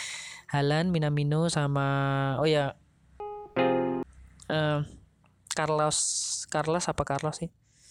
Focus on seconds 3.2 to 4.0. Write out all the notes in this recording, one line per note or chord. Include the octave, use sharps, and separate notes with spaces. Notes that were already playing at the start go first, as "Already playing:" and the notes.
Already playing: G#4
C3 F3 C4 F4 G#4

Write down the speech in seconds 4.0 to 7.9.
uh, Carlos Carlos apa Carlos sih?